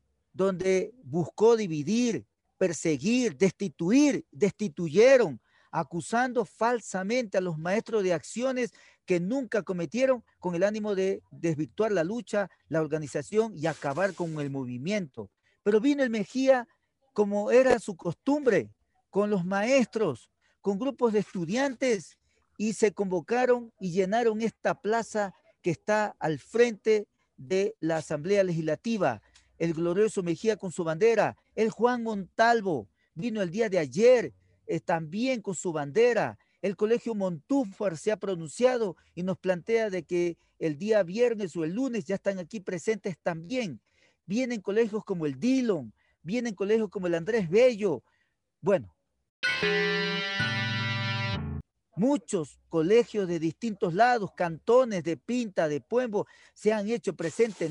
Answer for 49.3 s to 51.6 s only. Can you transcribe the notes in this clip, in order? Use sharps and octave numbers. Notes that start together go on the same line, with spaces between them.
C#2 C5 F#6 B6 C#7
F3 G3 G#4
A2 C3 F#6
E2 C#3 A3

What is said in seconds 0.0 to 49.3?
donde buscó dividir, perseguir, destituir, destituyeron, acusando falsamente a los maestros de acciones que nunca cometieron con el ánimo de desvirtuar la lucha, la organización y acabar con el movimiento. Pero vino el Mejía como era su costumbre, con los maestros, con grupos de estudiantes y se convocaron y llenaron esta plaza que está al frente de la Asamblea Legislativa. El glorioso Mejía con su bandera, el Juan Montalvo vino el día de ayer eh, también con su bandera. El Colegio Montúfar se ha pronunciado y nos plantea de que el día viernes o el lunes ya están aquí presentes también. Vienen colegios como el Dillon, vienen colegios como el Andrés Bello. Bueno,